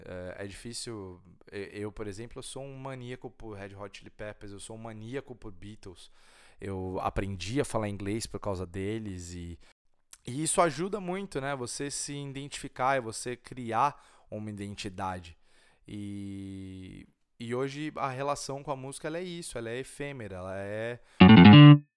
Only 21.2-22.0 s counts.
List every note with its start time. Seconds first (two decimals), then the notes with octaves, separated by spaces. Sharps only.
21.21 F#2
21.29 A2
21.37 F2
21.45 G#2
21.53 D3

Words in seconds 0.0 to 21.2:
É, é, difícil. Eu, por exemplo, sou um maníaco por Red Hot Chili Peppers, eu sou um maníaco por Beatles. Eu aprendi a falar inglês por causa deles e, e isso ajuda muito, né? Você se identificar e você criar uma identidade. E, e hoje a relação com a música é isso, ela é efêmera, ela é